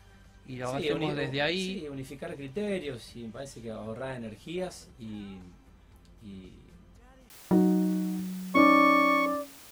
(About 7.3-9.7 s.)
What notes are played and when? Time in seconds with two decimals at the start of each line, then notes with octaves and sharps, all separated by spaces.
7.51 F#3 D#4 F#4
8.55 C#4 D#4 D5 C#6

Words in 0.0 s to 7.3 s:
y lo Sí, hacemos desde ahí. sí, unificar criterios y me parece que ahorrar energías y, y,